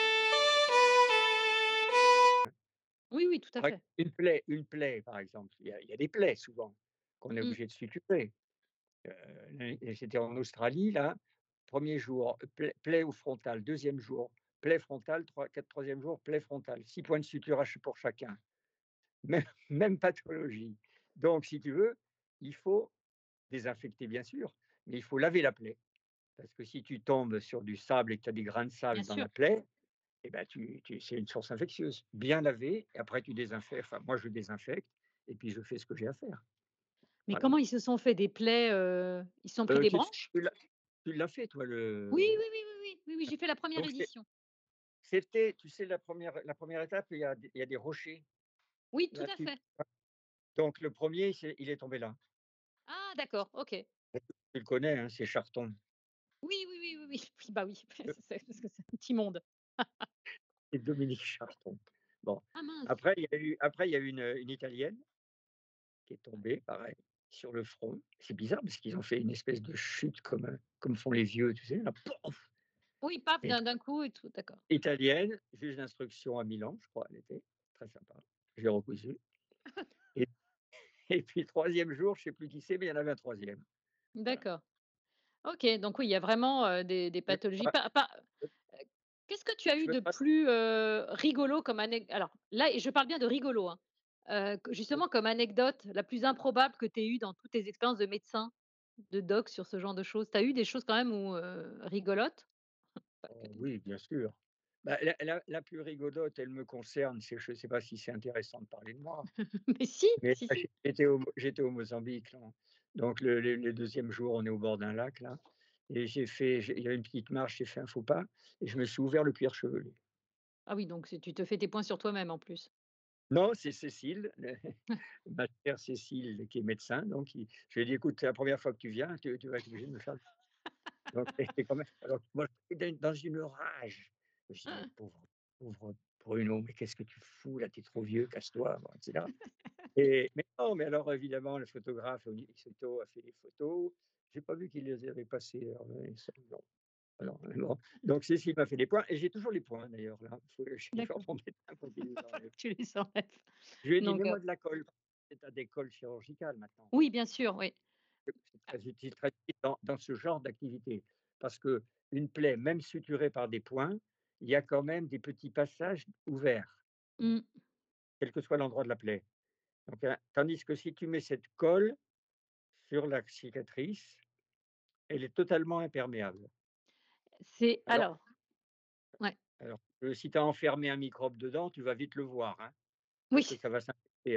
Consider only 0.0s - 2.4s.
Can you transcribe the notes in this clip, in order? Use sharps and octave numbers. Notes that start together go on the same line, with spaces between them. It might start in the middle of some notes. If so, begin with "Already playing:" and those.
Already playing: A4
D5
B4
A4
B4